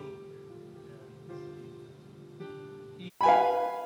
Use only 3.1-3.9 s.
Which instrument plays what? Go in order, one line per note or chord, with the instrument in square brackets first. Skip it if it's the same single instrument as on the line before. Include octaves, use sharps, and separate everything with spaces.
[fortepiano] B5
G#5
B4
F5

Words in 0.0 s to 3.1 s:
book. He